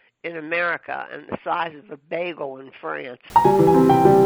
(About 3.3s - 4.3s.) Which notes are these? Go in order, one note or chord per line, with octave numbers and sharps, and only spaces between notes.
A#5
G3 G#5
E3
G#5
C4
C3 G5
G3